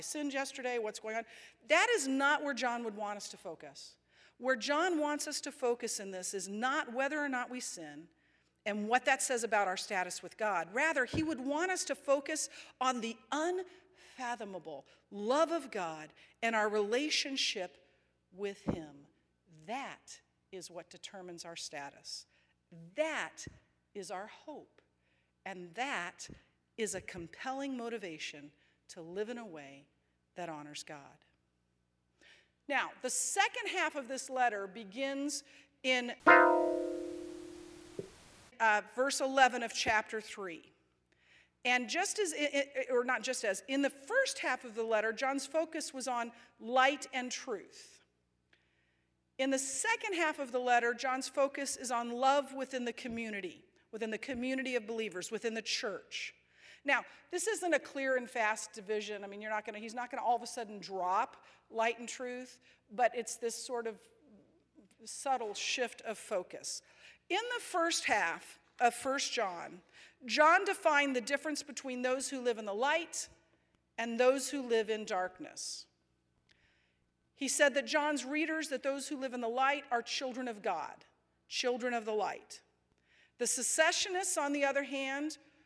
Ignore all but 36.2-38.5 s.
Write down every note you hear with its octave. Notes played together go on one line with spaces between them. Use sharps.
D#4 F4 B4 C5 E5 F5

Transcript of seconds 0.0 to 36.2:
sinned yesterday, what's going on? That is not where John would want us to focus. Where John wants us to focus in this is not whether or not we sin, and what that says about our status with God. Rather, he would want us to focus on the unfathomable love of God and our relationship with him. That is what determines our status. That is our hope. And that is a compelling motivation to live in a way that honors God. Now, the second half of this letter begins in